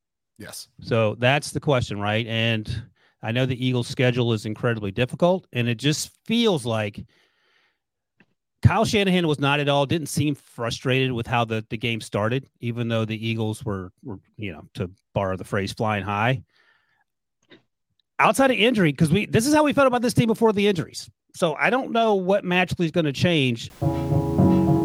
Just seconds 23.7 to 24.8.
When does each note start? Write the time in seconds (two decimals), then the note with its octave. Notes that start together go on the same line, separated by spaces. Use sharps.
23.82 E2 C#3 E3
24.10 E2 C#3 E3
24.38 F#2 C#3 E3
24.67 C#3 E3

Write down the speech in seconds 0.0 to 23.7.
yes. So that's the question, right? And I know the Eagles' schedule is incredibly difficult, and it just feels like Kyle Shanahan was not at all, didn't seem frustrated with how the, the game started, even though the Eagles were, were, you know, to borrow the phrase, flying high. Outside of injury, because we this is how we felt about this team before the injuries. So I don't know what magically is going to change.